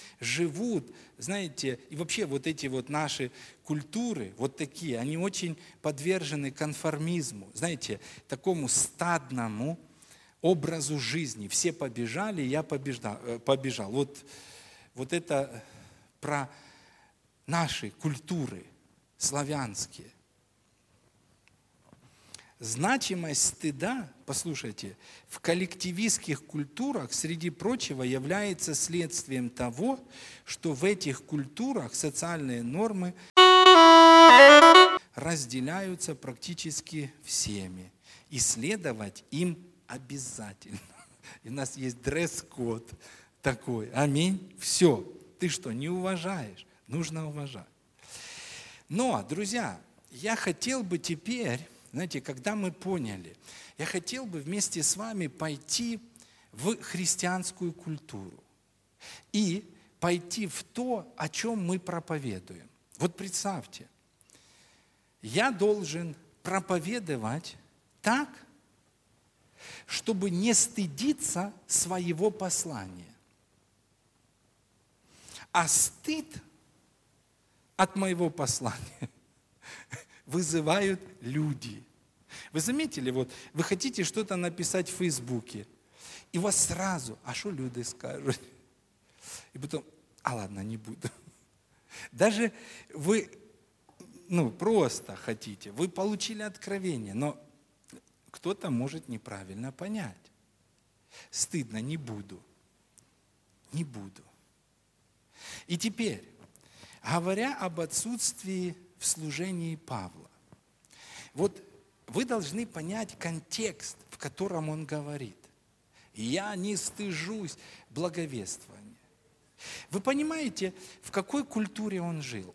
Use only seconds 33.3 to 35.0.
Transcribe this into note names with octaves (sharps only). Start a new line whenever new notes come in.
F#4
F#4
E4
B3
C#4
D4
E4
F#4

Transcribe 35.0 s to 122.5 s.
разделяются практически всеми. И следовать им обязательно. И у нас есть дресс-код такой. Аминь. Все. Ты что, не уважаешь? Нужно уважать. Но, друзья, я хотел бы теперь, знаете, когда мы поняли, я хотел бы вместе с вами пойти в христианскую культуру и пойти в то, о чем мы проповедуем. Вот представьте, я должен проповедовать так, чтобы не стыдиться своего послания. А стыд от моего послания вызывают люди. Вы заметили, вот вы хотите что-то написать в Фейсбуке, и вас сразу, а что люди скажут? И потом, а ладно, не буду. Даже вы, ну, просто хотите, вы получили откровение, но кто-то может неправильно понять. Стыдно, не буду. Не буду. И теперь, говоря об отсутствии в служении Павла, вот вы должны понять контекст, в котором он говорит. Я не стыжусь благовествования. Вы понимаете, в какой культуре он жил?